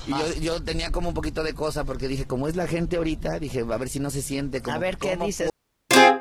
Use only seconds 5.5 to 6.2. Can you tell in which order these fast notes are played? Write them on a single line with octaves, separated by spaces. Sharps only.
F4 C4 G#4